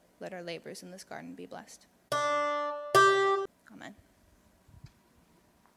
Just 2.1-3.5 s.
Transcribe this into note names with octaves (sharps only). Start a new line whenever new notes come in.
D4
G4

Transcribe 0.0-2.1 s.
let our labors in this garden be blessed.